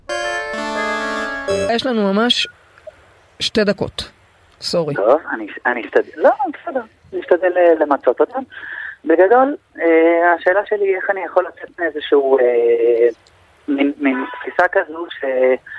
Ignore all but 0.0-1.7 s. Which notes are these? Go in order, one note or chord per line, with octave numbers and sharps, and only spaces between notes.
F4 C#5 D5 G6
A4
A3 D4
G#4 D#5
C#4
F#2 G4 D5 E6 G#6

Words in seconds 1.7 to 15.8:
יש לנו ממש שתי דקות. סורי. טוב, אני, אני אשתדל, לא, בסדר, אני אשתדל אה, למצות אותם. בגדול, אה, השאלה שלי היא איך אני יכול לצאת מאיזשהו, מין, תפיסה כזו ש,